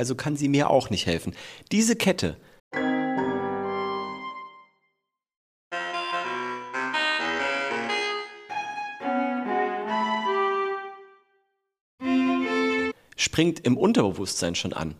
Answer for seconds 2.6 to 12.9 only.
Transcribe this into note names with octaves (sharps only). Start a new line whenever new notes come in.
D#3 C4 G#6 B6
G#1 G3 B3 A#5 G#6
C6
F3
F4
F3
B2
C3
D#4
E2
C#3
A#2
G#4
G#5
B3 C#4
G#3 F#4
A3 B5
G4
C4 F4
C4 A4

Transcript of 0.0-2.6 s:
also kann sie mir auch nicht helfen. Diese Kette